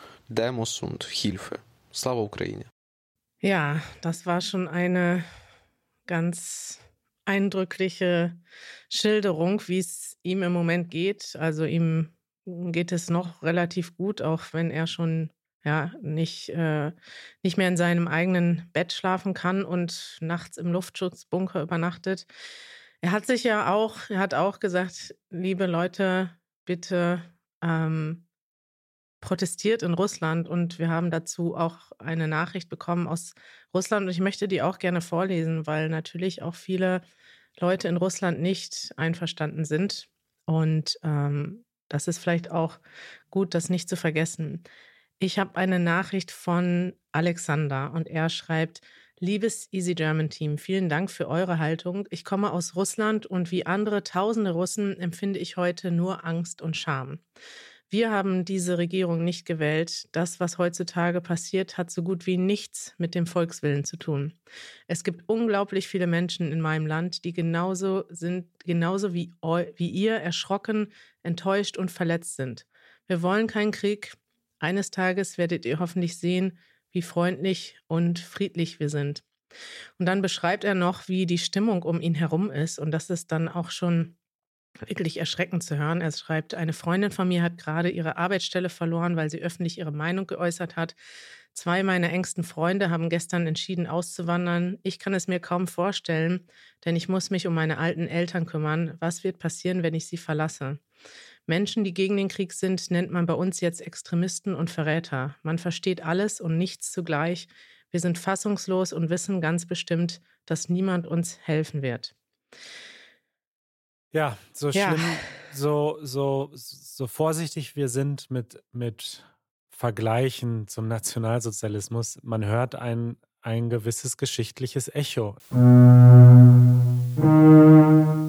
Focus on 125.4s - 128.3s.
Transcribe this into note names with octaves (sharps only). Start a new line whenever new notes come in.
B2
D#3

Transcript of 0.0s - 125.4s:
Demos und Hilfe. Slava Ukraine. Ja, das war schon eine ganz eindrückliche Schilderung, wie es ihm im Moment geht. Also ihm geht es noch relativ gut, auch wenn er schon ja nicht äh, nicht mehr in seinem eigenen Bett schlafen kann und nachts im Luftschutzbunker übernachtet. Er hat sich ja auch, er hat auch gesagt, liebe Leute, bitte ähm, protestiert in Russland und wir haben dazu auch eine Nachricht bekommen aus Russland und ich möchte die auch gerne vorlesen, weil natürlich auch viele Leute in Russland nicht einverstanden sind und ähm, das ist vielleicht auch gut, das nicht zu vergessen. Ich habe eine Nachricht von Alexander und er schreibt, Liebes Easy German Team, vielen Dank für eure Haltung. Ich komme aus Russland und wie andere tausende Russen empfinde ich heute nur Angst und Scham. Wir haben diese Regierung nicht gewählt. Das, was heutzutage passiert, hat so gut wie nichts mit dem Volkswillen zu tun. Es gibt unglaublich viele Menschen in meinem Land, die genauso sind, genauso wie, wie ihr erschrocken, enttäuscht und verletzt sind. Wir wollen keinen Krieg. Eines Tages werdet ihr hoffentlich sehen, wie freundlich und friedlich wir sind. Und dann beschreibt er noch, wie die Stimmung um ihn herum ist. Und das ist dann auch schon wirklich erschreckend zu hören. Er schreibt, eine Freundin von mir hat gerade ihre Arbeitsstelle verloren, weil sie öffentlich ihre Meinung geäußert hat. Zwei meiner engsten Freunde haben gestern entschieden auszuwandern. Ich kann es mir kaum vorstellen, denn ich muss mich um meine alten Eltern kümmern. Was wird passieren, wenn ich sie verlasse? Menschen, die gegen den Krieg sind, nennt man bei uns jetzt Extremisten und Verräter. Man versteht alles und nichts zugleich. Wir sind fassungslos und wissen ganz bestimmt, dass niemand uns helfen wird. Ja, so ja. schlimm, so, so, so vorsichtig wir sind mit, mit Vergleichen zum Nationalsozialismus, man hört ein, ein gewisses geschichtliches Echo.